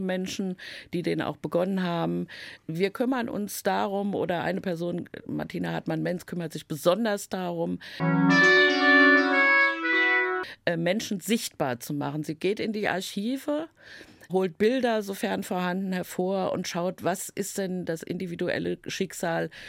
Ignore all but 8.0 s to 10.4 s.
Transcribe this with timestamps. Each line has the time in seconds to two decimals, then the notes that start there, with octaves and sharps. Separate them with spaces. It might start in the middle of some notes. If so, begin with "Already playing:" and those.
Already playing: E3 F#3 C#4
8.29 E4 D5
8.41 F#4
8.57 D4
8.68 C#4
8.81 D4 D5
8.98 C#4
9.15 E4
9.32 E4 C#5
9.58 E4
9.84 E4 B4
9.92 F#4
10.01 E4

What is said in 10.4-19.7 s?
äh, Menschen sichtbar zu machen. Sie geht in die Archive holt Bilder, sofern vorhanden, hervor und schaut, was ist denn das individuelle Schicksal